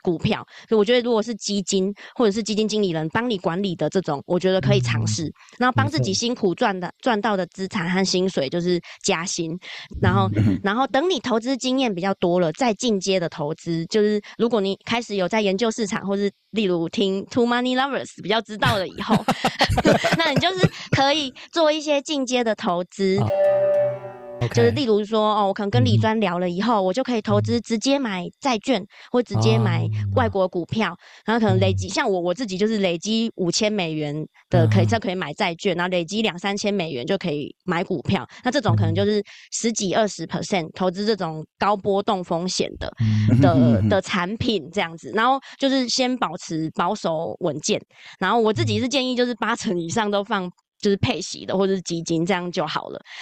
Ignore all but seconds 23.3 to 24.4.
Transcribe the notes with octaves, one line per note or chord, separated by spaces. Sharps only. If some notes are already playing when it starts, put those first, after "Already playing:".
Already playing: G3 D4 G4
B2
B2